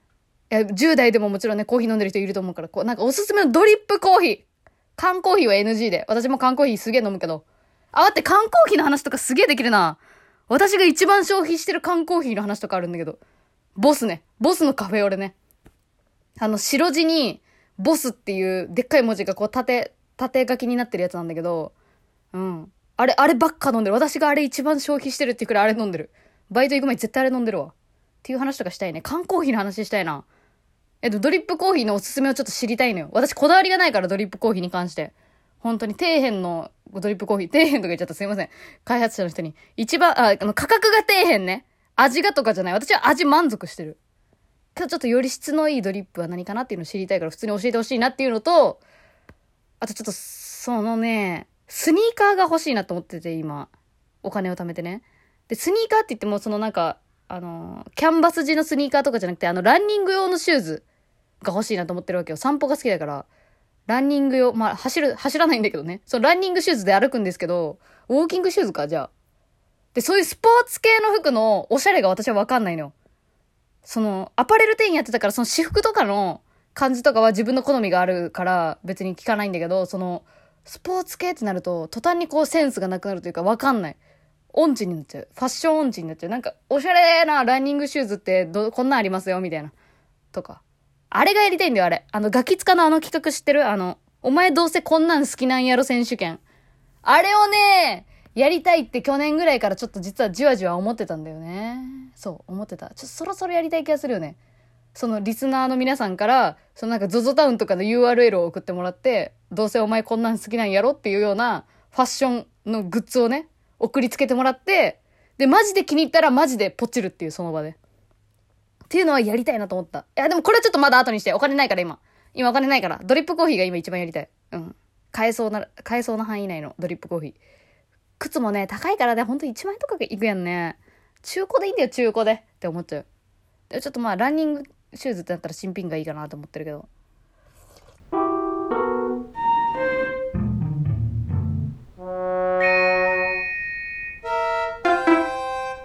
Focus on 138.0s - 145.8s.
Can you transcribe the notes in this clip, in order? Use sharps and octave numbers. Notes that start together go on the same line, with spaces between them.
E4 F#4 G4
B3 F#4 A4 A#4
A#5
C5
D2 A#2 F3 G#3
D3 D#3
D#1 A2
F#2 B2 D3 A3
F#3
A#6 C#7 D#7
A#4 E5
F4 C5 G5
E4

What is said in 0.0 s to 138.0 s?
いや、10代でももちろんね、コーヒー飲んでる人いると思うから、こう、なんかおすすめのドリップコーヒー 缶コーヒーは NG で。私も缶コーヒーすげえ飲むけど。あ、待って、缶コーヒーの話とかすげえできるな。私が一番消費してる缶コーヒーの話とかあるんだけど。ボスね。ボスのカフェオレね。あの、白地に、ボスっていうでっかい文字がこう縦、縦書きになってるやつなんだけど、うん。あれ、あればっか飲んでる。私があれ一番消費してるってくらいあれ飲んでる。バイト行く前に絶対あれ飲んでるわ。っていう話とかしたいね。缶コーヒーの話したいな。えっと、ドリップコーヒーのおすすめをちょっと知りたいのよ。私こだわりがないから、ドリップコーヒーに関して。本当に底辺のドリップコーヒー、底辺とか言っちゃったすいません。開発者の人に。一番、あ、あの、価格が底辺ね。味がとかじゃない。私は味満足してる。けどちょっとより質のいいドリップは何かなっていうのを知りたいから普通に教えてほしいなっていうのと、あとちょっと、そのね、スニーカーが欲しいなと思ってて、今。お金を貯めてね。で、スニーカーって言っても、そのなんか、あの、キャンバス地のスニーカーとかじゃなくて、あの、ランニング用のシューズが欲しいなと思ってるわけよ。散歩が好きだから。ランニング用、まあ、走る、走らないんだけどね。そのランニングシューズで歩くんですけど、ウォーキングシューズか、じゃあ。で、そういうスポーツ系の服のおしゃれが私はわかんないのよ。その、アパレル店員やってたから、その私服とかの感じとかは自分の好みがあるから別に聞かないんだけど、その、スポーツ系ってなると、途端にこうセンスがなくなるというかわかんない。音痴になっちゃう。ファッション音痴になっちゃう。なんか、おしゃれなランニングシューズってど、こんなんありますよ、みたいな。とか。あれがやりたいんだよ、あれ。あの、ガキツカのあの企画知ってる？あの、お前どうせこんなん好きなんやろ選手権。あれをね、やりたいって去年ぐらいからちょっと実はじわじわ思ってたんだよね。そう、思ってた。ちょっとそろそろやりたい気がするよね。そのリスナーの皆さんから、そのなんか ZOZO タウンとかの URL を送ってもらって、どうせお前こんなん好きなんやろっていうようなファッションのグッズをね、送りつけてもらって、で、マジで気に入ったらマジでポチるっていうその場で。っていうのはやりたいなと思った。いや、でもこれはちょっとまだ後にして。お金ないから今。今お金ないから。ドリップコーヒーが今一番やりたい。うん。買えそうな、買えそうな範囲内のドリップコーヒー。靴もね、高いからね、ほんと1万円とかいくやんね。中古でいいんだよ、中古で。って思っちゃう。でちょっとまあ、ランニングシューズってなったら新品がいいかなと思ってるけど。